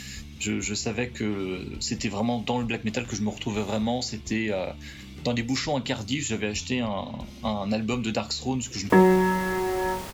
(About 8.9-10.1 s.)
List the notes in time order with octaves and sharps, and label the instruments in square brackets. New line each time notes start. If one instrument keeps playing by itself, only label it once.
[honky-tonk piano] F#3